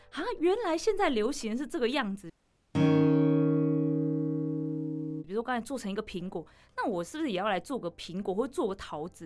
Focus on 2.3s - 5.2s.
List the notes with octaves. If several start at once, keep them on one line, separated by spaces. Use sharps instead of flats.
D#3 C#4